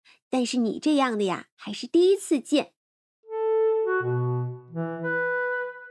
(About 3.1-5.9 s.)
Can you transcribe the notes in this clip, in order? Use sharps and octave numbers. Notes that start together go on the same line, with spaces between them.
A4
F#4
B2
E3
B4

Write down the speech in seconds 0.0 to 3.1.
但是你这样的呀，还是第一次见。